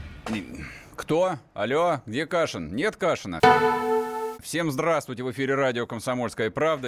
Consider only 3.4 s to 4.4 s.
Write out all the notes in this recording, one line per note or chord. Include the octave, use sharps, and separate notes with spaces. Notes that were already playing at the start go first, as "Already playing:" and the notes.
B3 A4